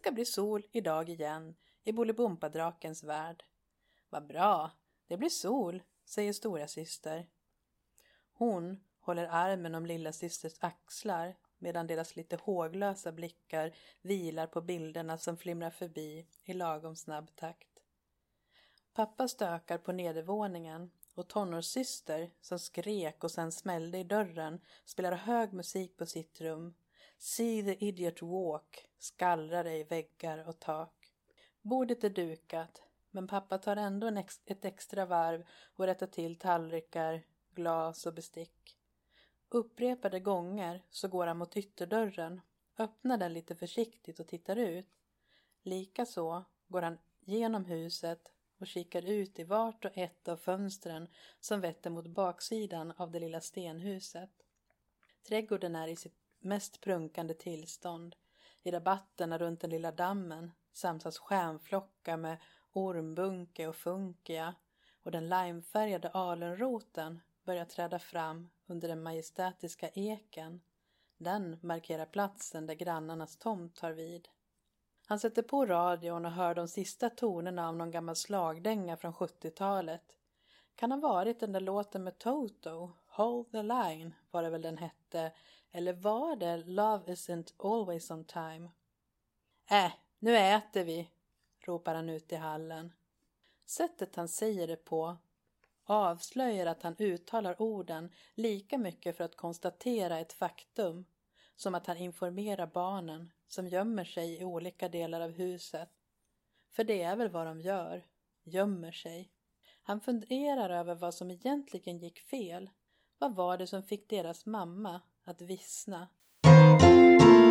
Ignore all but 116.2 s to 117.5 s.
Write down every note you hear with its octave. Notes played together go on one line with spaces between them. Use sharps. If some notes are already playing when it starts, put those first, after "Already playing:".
D#3 B3 D#4 C5 F5
C4 F4 A4 F5
A3 A#3 E4 F4 A4